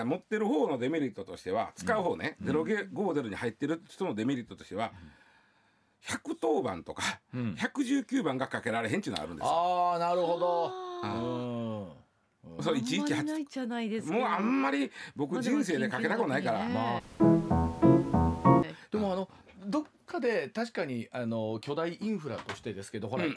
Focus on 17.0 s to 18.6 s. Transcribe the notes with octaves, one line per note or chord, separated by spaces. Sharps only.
E3 G#3 E4
E2
C#3 F3 A#3 E4
E2
C#3 F3 A#3 E4 A#5 C#6